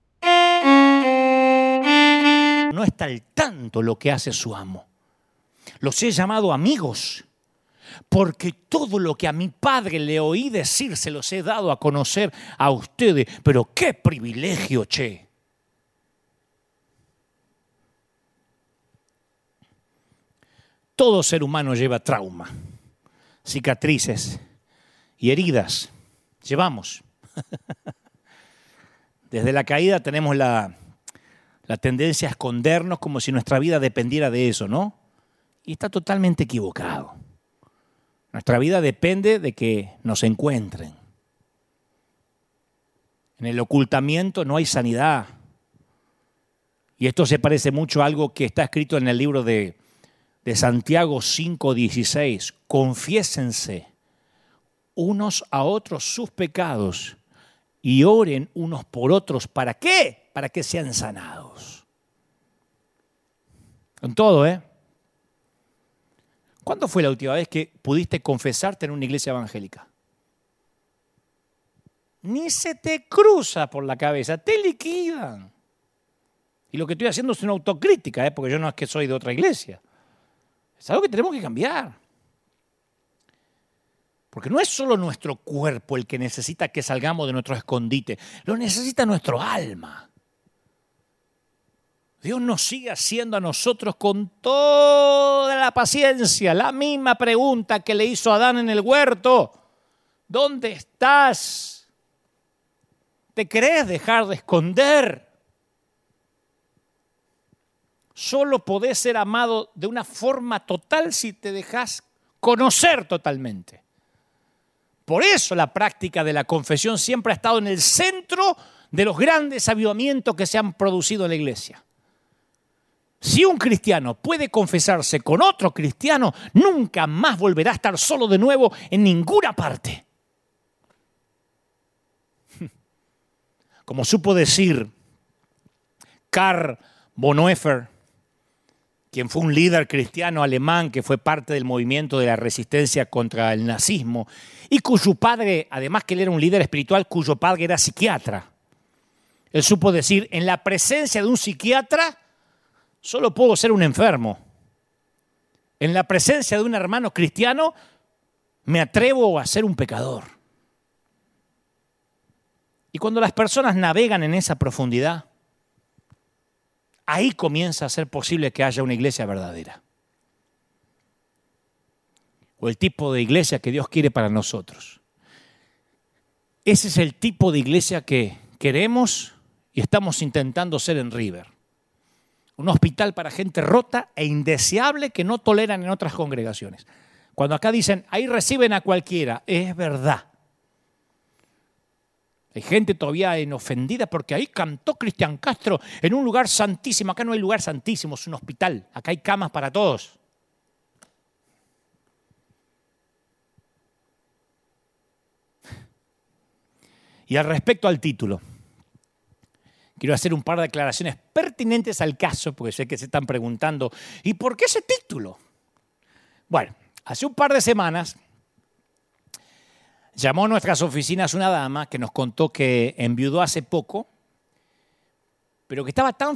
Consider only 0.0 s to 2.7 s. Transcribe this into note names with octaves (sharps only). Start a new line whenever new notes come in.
F4
C#4
C4
D4
D4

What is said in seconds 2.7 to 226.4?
no está al tanto lo que hace su amo. Los he llamado amigos, porque todo lo que a mi padre le oí decir se los he dado a conocer a ustedes. Pero qué privilegio, che. Todo ser humano lleva trauma, cicatrices y heridas. Llevamos. Desde la caída tenemos la, tendencia a escondernos como si nuestra vida dependiera de eso, ¿no? Y está totalmente equivocado. Nuestra vida depende de que nos encuentren. En el ocultamiento no hay sanidad. Y esto se parece mucho a algo que está escrito en el libro de de Santiago 5:16, confiésense unos a otros sus pecados y oren unos por otros. ¿Para qué? Para que sean sanados. Con todo, ¿eh? ¿Cuándo fue la última vez que pudiste confesarte en una iglesia evangélica? Ni se te cruza por la cabeza, te liquidan. Y lo que estoy haciendo es una autocrítica, ¿eh? porque yo no es que soy de otra iglesia. Es algo que tenemos que cambiar. Porque no es solo nuestro cuerpo el que necesita que salgamos de nuestro escondite, lo necesita nuestro alma. Dios nos sigue haciendo a nosotros con toda la paciencia la misma pregunta que le hizo Adán en el huerto. ¿Dónde estás? ¿Te crees dejar de esconder? Solo podés ser amado de una forma total si te dejas conocer totalmente. Por eso la práctica de la confesión siempre ha estado en el centro de los grandes avivamientos que se han producido en la iglesia. Si un cristiano puede confesarse con otro cristiano, nunca más volverá a estar solo de nuevo en ninguna parte. Como supo decir Karl Bonhoeffer, quien fue un líder cristiano alemán que fue parte del movimiento de la resistencia contra el nazismo y cuyo padre, además que él era un líder espiritual, cuyo padre era psiquiatra. Él supo decir, en la presencia de un psiquiatra solo puedo ser un enfermo. En la presencia de un hermano cristiano me atrevo a ser un pecador. Y cuando las personas navegan en esa profundidad, ahí comienza a ser posible que haya una iglesia verdadera. O el tipo de iglesia que Dios quiere para nosotros. Ese es el tipo de iglesia que queremos y estamos intentando ser en River. Un hospital para gente rota e indeseable que no toleran en otras congregaciones. Cuando acá dicen, ahí reciben a cualquiera, es verdad. Hay gente todavía en ofendida porque ahí cantó Cristian Castro en un lugar santísimo. Acá no hay lugar santísimo, es un hospital. Acá hay camas para todos. Y al respecto al título, quiero hacer un par de declaraciones pertinentes al caso, porque sé que se están preguntando, ¿y por qué ese título? Bueno, hace un par de semanas Llamó a nuestras oficinas una dama que nos contó que enviudó hace poco, pero que estaba tan